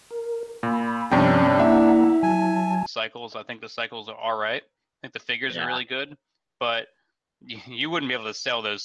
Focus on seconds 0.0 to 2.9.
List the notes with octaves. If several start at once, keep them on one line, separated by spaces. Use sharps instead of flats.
A#4
A#2 B5
G2 C3 F3 B3 C#4 D4 G5
A#3 E4 E5 F#5 A#5
F#3 G#5 A5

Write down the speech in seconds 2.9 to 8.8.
cycles. I think the cycles are all right. I think the figures Yeah. are really good, but you, you wouldn't be able to sell those